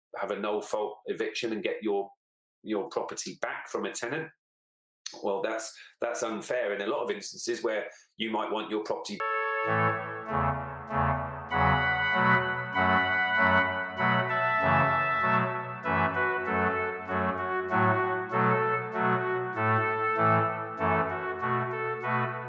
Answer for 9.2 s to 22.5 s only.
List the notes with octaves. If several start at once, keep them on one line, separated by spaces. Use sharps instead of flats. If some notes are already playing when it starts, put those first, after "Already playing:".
Already playing: A4 C#5
A2 E3 A3
E2 C#3 A3
E2 C#3 A3
E2 C#3 F#3 F#5 B5
B2 F#3 A3
F#2 F#3 A3 F#5 B5
F#2 F#3 A3
B2 F#3 A3 F#5 B5
E5 A5
F#2 C#3 E3 A3
B2 F#3 A3
F#2 E3 A3 B4 E5
F#4 B4
F#2 F#3 A3 A4
F#2 F#3 A3 F#4
F#4
A2 F#3 A3 F#4
B2 F#3 A3 A4
B2 F#3 A3 F#4
A2 A3 A4
A2 E3 A3
F#2 E3 A3 A4
F#4
B2 A3 F#4
A4
B2 A3 F#4 B4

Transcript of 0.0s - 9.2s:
have a no fault eviction and get your your property back from a tenant. Well, that's that's unfair in a lot of instances where you might want your property